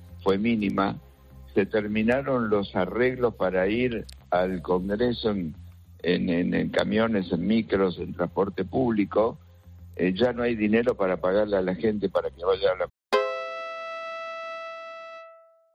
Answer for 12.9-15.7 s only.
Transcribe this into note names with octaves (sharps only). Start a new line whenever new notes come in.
G#4 C5 E5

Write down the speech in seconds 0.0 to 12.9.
fue mínima. Se terminaron los arreglos para ir al Congreso en camiones, en micros, en transporte público. Eh, ya no hay dinero para pagarle a la gente para que vaya a las